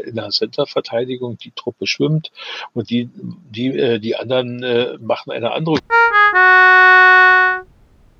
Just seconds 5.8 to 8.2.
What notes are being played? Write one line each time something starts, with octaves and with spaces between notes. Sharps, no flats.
A#4
G#4
F#4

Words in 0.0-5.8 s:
in der Centerverteidigung, die Truppe schwimmt und die, die, äh, die anderen äh, machen eine andere